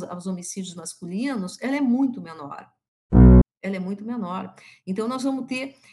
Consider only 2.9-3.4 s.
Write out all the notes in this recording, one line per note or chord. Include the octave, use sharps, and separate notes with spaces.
B1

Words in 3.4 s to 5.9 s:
ela é muito menor. Então, nós vamos ter,